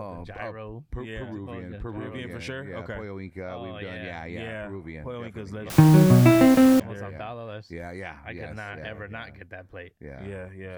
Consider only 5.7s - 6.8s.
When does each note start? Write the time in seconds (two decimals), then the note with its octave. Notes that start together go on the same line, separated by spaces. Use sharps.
5.78 D#3
5.94 F#3
6.10 B2
6.26 E4
6.41 C4
6.57 C4